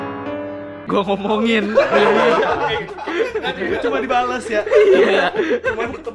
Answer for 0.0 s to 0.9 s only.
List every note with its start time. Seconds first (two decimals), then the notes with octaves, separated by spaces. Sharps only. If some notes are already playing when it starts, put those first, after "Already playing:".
Already playing: A1 G2 E3 G#3 C#4
0.26 D4